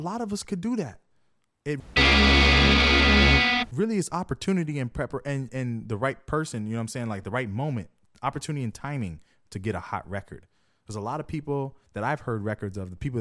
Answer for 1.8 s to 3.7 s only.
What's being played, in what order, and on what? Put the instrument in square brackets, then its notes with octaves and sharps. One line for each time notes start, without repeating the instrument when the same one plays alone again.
[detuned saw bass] C#2 [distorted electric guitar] A#3 B3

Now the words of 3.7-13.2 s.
really is opportunity and prepper and, and the right person, you know what I'm saying? Like the right moment, opportunity and timing to get a hot record. There's a lot of people that I've heard records of, the people